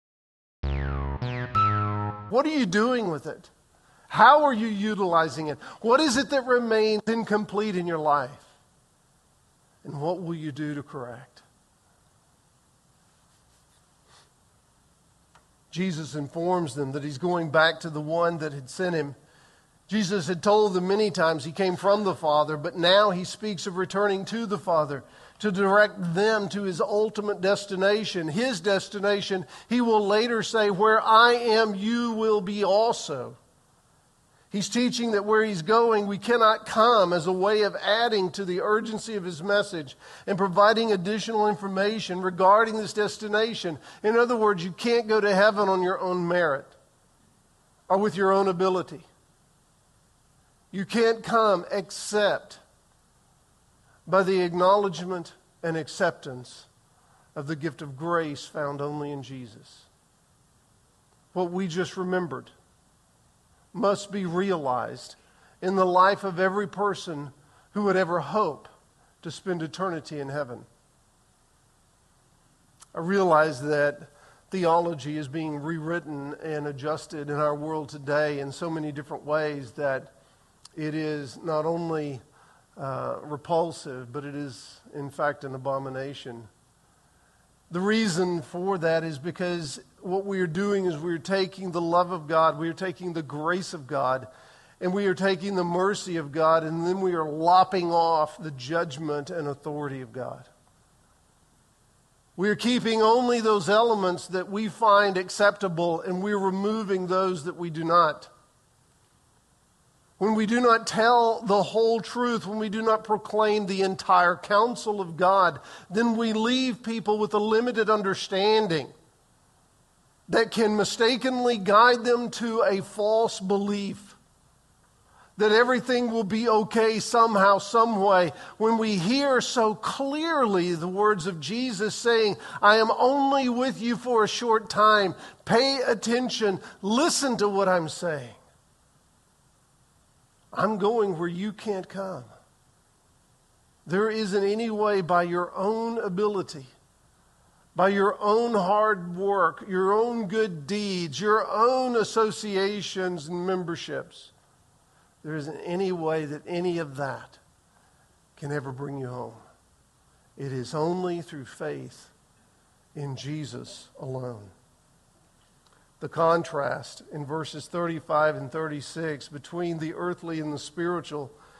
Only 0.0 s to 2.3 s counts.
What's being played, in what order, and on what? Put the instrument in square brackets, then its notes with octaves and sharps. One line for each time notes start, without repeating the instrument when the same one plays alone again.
[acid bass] C#2
B2
[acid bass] G#2 [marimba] E6